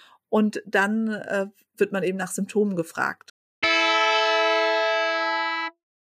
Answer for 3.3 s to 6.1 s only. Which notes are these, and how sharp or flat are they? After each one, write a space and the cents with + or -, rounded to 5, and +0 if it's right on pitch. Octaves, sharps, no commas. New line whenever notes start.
E4 +0 A4 -25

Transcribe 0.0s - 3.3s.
Und dann äh, wird man eben nach Symptomen gefragt.